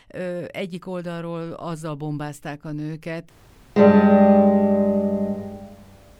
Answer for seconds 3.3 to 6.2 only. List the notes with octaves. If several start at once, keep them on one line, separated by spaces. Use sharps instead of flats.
G2 G3 G#3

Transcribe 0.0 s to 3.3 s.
egyik oldalról azzal bombázták a nőket,